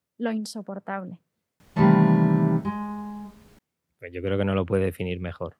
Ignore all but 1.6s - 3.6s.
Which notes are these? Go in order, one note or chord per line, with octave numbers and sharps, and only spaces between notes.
C3 D#3 E3 G3 A3 A#3
G#3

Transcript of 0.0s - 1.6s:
lo insoportable.